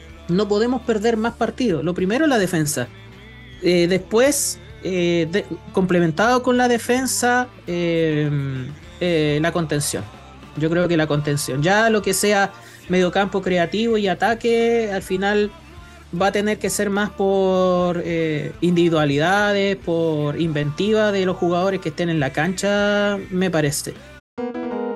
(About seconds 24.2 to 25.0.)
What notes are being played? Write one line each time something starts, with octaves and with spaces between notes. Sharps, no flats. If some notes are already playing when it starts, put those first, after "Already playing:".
A#3 B3
B3 E4
A#3
G#3 A#4